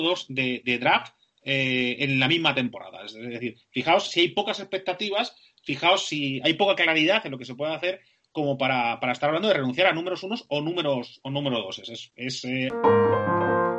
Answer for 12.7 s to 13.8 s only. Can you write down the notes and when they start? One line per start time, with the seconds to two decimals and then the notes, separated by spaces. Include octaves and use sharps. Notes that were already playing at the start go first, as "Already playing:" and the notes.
Already playing: A#3
12.84 G#2 A#4
13.05 G#2
13.12 C5
13.26 F3
13.41 C5
13.47 A#3